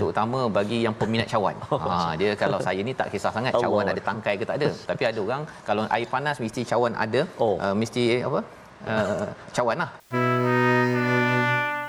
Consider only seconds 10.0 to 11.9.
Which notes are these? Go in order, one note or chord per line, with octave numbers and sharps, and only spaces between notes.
B2 E4
D#4
D4